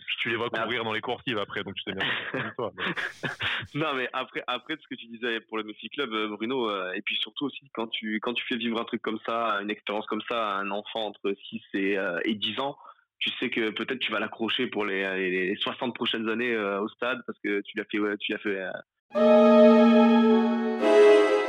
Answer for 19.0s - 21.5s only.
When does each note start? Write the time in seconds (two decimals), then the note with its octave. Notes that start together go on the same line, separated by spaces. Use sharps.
19.15 A#3 A4 D#5 G#5
20.32 F#4
20.80 D#4 E4 G#4 C5 E5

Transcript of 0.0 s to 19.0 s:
tu les vois courir dans les coursives après, donc tu sais bien. non, mais après, après, ce que tu disais pour le Messi Club, euh, Bruno, et puis surtout aussi, quand tu, quand tu fais vivre un truc comme ça, une expérience comme ça à un enfant entre 6 et, et 10 ans, tu sais que peut-être tu vas l'accrocher pour les, les, 60 prochaines années euh, au stade parce que tu l'as fait tu l'as fait euh,